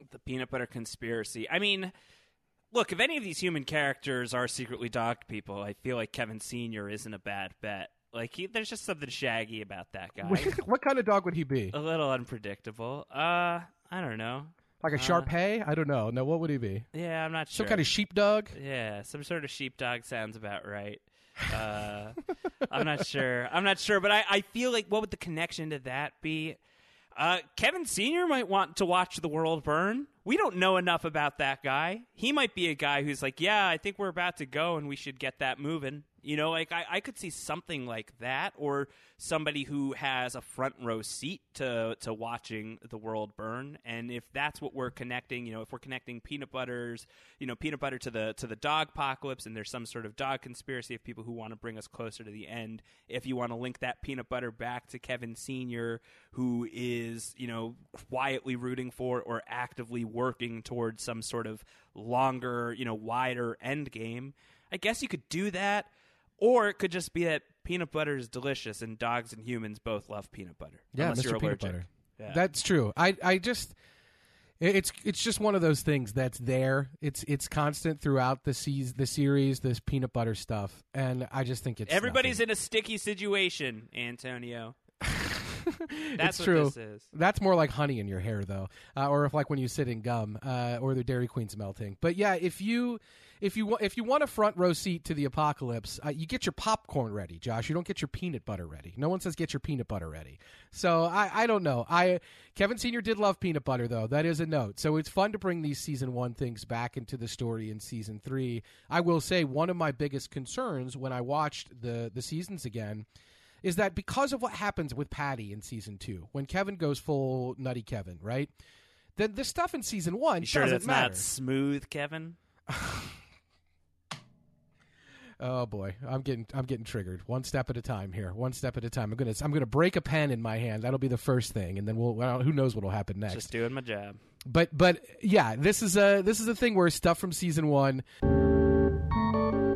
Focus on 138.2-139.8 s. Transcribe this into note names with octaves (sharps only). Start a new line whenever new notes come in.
G1 D#2 C3 A3 C#4 G4
G1 A3 A#5 C#6
A4 D5 C#6
C#4 G4